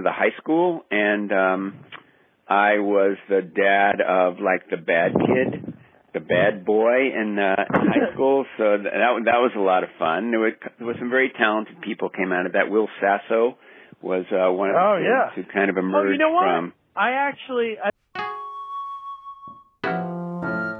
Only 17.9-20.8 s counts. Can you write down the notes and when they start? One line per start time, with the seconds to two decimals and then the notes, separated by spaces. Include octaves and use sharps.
18.15 F#4 G#4 C#6
19.84 F3 B3 E4 F#4 G4 F#5 F6
20.42 A2 F6